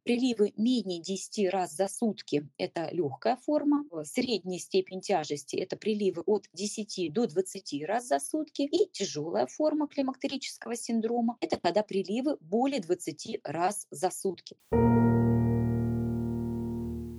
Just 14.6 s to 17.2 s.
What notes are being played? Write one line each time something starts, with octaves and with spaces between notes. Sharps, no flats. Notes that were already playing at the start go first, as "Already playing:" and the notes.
D#1 A#4